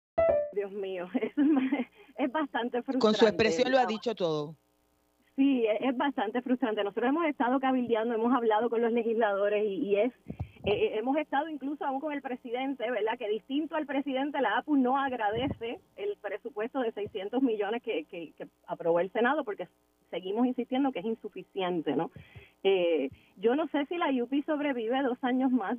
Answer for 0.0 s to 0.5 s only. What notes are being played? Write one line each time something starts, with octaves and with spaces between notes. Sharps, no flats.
E5
D5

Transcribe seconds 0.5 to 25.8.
Dios mío, eso es, bastante frustrante. Con su expresión lo ha dicho todo. Sí, es, bastante frustrante. Nosotros hemos estado cabildeando, hemos hablado con los legisladores y es eh, eh, hemos estado incluso aún con el presidente, ¿verdad? Que distinto al presidente, la APU no agradece el presupuesto de 600 millones que, que, aprobó el Senado porque seguimos insistiendo que es insuficiente, ¿no? Eh, yo no sé si la UPI sobrevive dos años más